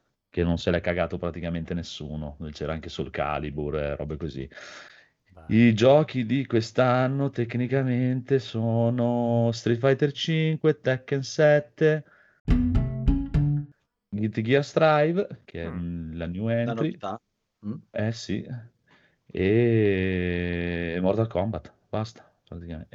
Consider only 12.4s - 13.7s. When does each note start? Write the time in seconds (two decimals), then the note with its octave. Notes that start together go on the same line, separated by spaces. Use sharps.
12.48 F2 B3
12.75 C3 A3
13.08 C#4
13.34 D3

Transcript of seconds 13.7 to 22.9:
Guilty Gear Strive, che è Mm. la new La entry, novità? Mm. eh sì, e Mortal Kombat, basta, praticamente.